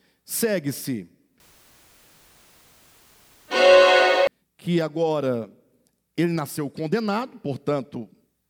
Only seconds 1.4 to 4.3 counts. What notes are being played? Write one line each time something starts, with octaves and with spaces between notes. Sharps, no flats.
D#4 F#4 G#4 C5 C#5 E5